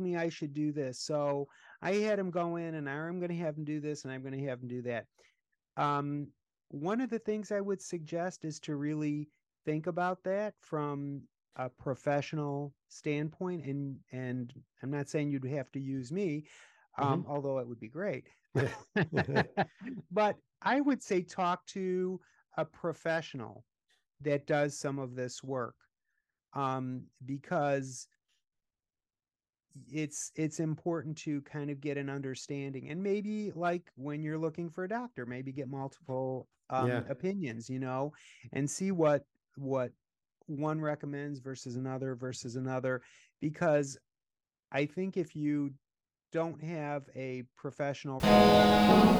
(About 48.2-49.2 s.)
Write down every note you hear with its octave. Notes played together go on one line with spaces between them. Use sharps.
E2 G#2 B2 G#3
F#3 A3 B3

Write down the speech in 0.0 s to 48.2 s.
me I should do this. So I had him go in and I'm going to have him do this and I'm going to have him do that. Um one of the things I would suggest is to really think about that from a professional standpoint and and I'm not saying you'd have to use me um although it would be great. But I would say talk to a professional that does some of this work um, because it's it's important to kind of get an understanding. And maybe like when you're looking for a doctor maybe get multiple um, Yeah. opinions you know and see what what one recommends versus another versus another. Because i think if you don't have a professional